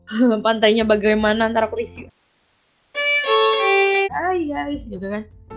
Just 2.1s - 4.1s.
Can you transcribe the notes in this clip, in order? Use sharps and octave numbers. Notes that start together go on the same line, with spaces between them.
D5
A4 C#5
G4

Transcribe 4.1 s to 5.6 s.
Hai guys gitu kan.